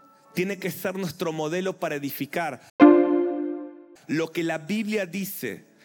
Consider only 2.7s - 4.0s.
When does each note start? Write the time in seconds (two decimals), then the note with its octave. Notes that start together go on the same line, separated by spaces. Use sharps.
2.80 D4 F4 C5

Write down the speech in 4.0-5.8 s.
Lo que la Biblia dice